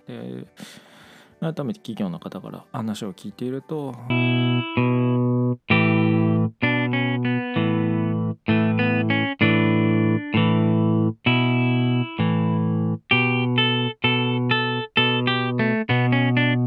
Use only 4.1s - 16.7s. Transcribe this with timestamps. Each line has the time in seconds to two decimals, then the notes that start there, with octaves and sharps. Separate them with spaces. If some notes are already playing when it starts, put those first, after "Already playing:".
Already playing: B2 E4
4.77 B2
5.70 A2 E3 G4
6.62 B2 D4
6.93 C#4
7.25 B3
7.56 A2 E3
8.48 A2 E3 A3
8.79 B3
9.10 C#4
9.41 A2 E3 D4
10.34 A2 E3
11.26 B2 E4
12.19 A2 E3
13.11 B2 G4
13.58 A4
14.04 B2 A4
14.51 A4
14.97 B2 A4
15.27 G4
15.59 A3
15.89 B2 B3
16.12 C#4
16.37 D4